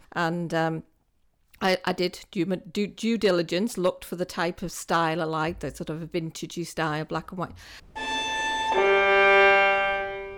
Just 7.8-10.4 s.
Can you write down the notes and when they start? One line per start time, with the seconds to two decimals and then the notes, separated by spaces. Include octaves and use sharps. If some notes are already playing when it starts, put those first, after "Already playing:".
7.99 A5
8.77 G3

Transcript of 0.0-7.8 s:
and um, I, I did due, due, diligence, looked for the type of style I liked, the sort of a vintagey style, black and white,